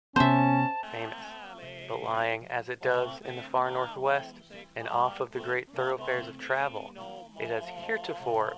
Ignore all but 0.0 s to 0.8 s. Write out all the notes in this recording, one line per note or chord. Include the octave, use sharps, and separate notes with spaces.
C3 B3 C#4 C5 E5 A5